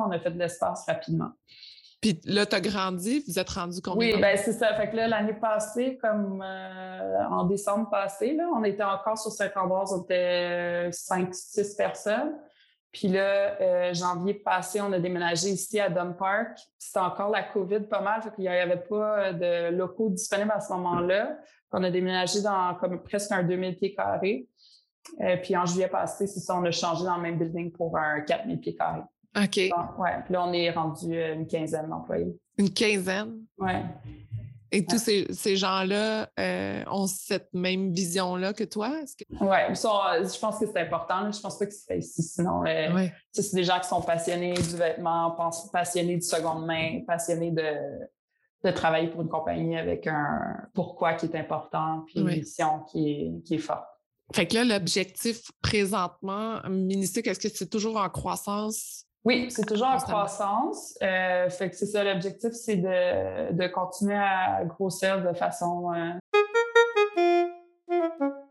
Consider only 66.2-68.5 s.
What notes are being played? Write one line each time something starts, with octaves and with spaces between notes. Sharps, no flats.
G#4
A#4
A#4
G#4
F4
F4
E4
C#4